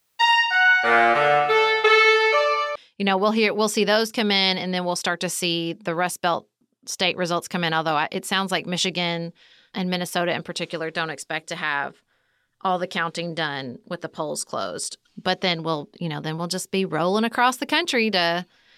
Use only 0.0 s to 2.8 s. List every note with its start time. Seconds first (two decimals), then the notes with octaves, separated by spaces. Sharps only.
0.19 A#5
0.51 F#5
0.83 A#2
1.13 D3
1.49 A4
1.84 A4
2.33 D5